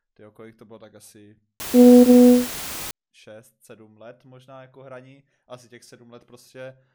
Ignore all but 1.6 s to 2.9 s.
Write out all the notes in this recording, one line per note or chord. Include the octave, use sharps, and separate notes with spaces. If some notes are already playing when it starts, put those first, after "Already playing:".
B3
B3